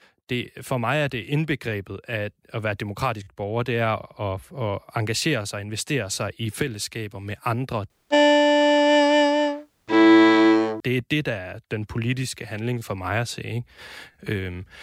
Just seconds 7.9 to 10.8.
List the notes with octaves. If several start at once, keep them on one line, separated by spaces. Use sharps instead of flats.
D4
A2 E4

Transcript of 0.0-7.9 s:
det, for mig er det indbegrebet af at være demokratisk borger, det er at, at engagere sig, investere sig i fællesskaber med andre.